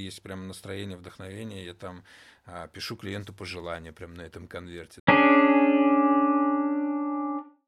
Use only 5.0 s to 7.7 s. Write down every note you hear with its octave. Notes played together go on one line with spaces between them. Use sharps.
C#4 D4 G#4